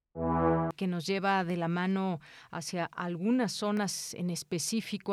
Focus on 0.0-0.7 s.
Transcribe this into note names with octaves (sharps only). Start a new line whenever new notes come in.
E2 E3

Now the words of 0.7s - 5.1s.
que nos lleva de la mano hacia algunas zonas en específico,